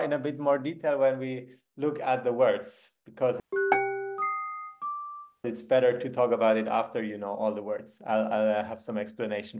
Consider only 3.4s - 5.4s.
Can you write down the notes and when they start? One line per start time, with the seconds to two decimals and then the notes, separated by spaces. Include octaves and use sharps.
3.52 G4 F#6
3.72 G5
4.18 D#6 C7
4.82 D6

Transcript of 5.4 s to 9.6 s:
it's better to talk about it after you know all the words. I'll, I'll uh, have some explanation